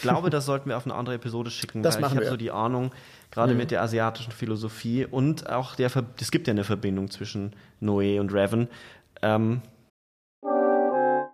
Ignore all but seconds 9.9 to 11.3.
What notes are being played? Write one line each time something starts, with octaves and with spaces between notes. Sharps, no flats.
B3 C#4 D4 G4
D3 C4 F#4 C5 G#5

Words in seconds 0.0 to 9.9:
glaube, das sollten wir auf eine andere Episode schicken, Das weil ich machen habe wir. so die Ahnung, gerade Mhm. mit der asiatischen Philosophie und auch der, es gibt ja eine Verbindung zwischen Noé und Revan, ähm,